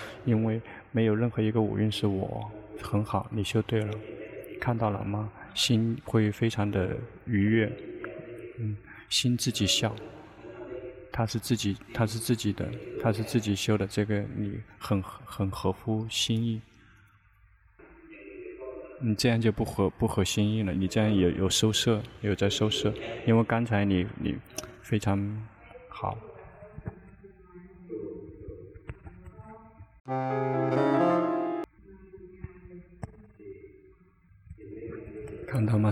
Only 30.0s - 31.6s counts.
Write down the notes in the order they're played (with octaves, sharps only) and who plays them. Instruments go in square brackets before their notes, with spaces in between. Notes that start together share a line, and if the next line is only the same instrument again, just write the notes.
[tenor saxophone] C3 [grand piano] G4
[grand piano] G#4
E4
[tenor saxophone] C3
[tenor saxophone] C#3 [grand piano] D#4
[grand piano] E4
[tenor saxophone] F3
[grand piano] F4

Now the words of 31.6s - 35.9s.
看到吗？